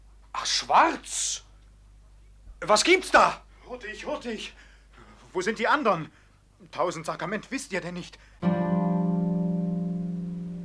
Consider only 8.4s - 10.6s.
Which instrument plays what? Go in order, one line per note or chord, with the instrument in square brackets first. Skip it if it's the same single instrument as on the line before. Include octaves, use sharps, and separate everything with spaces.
[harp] F3 G3 D4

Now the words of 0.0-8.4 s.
Ach, Schwarz! Was gibt's da? Hurtig, hurtig. Wo sind die anderen? Tausend Sakrament wisst ihr denn nicht.